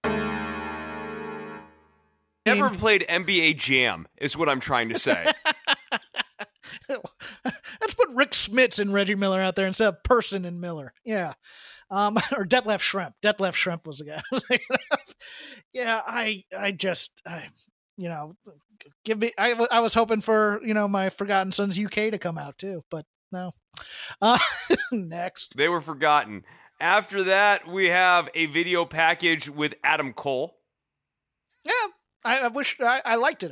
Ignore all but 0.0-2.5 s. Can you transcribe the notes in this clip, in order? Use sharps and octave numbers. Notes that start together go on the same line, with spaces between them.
D#2 G#3 A3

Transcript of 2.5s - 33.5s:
never played NBA Jam, is what I'm trying to say. Let's put Rick Smits and Reggie Miller out there instead of Person and Miller. Yeah. Um, or Detlef Schrempf. Detlef Schrempf was the guy. yeah, I I just I you know give me I, I was hoping for you know my Forgotten Sons UK to come out too, but no. Uh, next, they were forgotten. After that, we have a video package with Adam Cole. yeah. I, I wish I, I liked it.